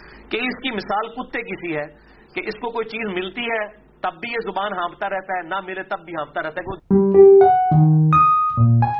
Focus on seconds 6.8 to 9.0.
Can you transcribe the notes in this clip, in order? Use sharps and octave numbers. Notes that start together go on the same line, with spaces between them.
G3
G4
F#5
D#3
D#6
A#2
G#5